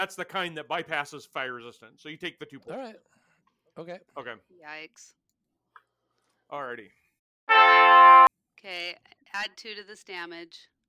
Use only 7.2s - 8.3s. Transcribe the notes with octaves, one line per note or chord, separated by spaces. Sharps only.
C4 F4 A4